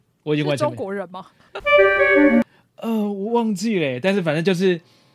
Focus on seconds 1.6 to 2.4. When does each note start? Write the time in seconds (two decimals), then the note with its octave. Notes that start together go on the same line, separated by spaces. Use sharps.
1.66 D5
1.78 G4
1.99 C#5
2.16 D4
2.28 A#3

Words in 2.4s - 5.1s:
呃，我忘记了，但是反正就是